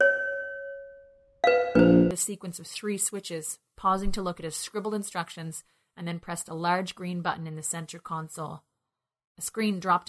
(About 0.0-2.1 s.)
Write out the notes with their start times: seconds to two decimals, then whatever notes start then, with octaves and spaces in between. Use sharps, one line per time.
0.01 C#5
1.44 B4 F5
1.75 A#1 B4 C5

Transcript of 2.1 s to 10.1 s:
a sequence of three switches, pausing to look at his scribbled instructions and then pressed a large green button in the center console. A screen dropped